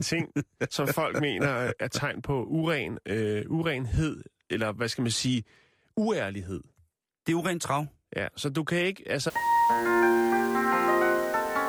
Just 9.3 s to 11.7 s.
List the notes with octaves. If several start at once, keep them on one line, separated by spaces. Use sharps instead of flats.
A#5
A#2
F4
G5
G4
C4
F3
D#5
F#5
A4
C#4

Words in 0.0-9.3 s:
ting, som folk mener er tegn på uren, øh, urenhed, eller hvad skal man sige, uærlighed. Det er urent trav. Ja, så du kan ikke, altså